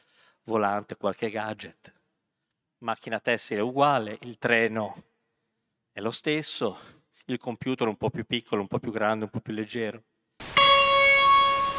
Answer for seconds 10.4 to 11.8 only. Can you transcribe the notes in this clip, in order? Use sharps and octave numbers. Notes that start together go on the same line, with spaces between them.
C#5